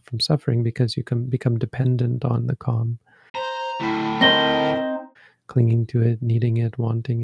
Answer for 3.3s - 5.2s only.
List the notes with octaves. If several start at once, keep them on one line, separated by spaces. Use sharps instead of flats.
C5 A#5
D2 A2 E4
C4 D#4 A#4 C5 A#6 G7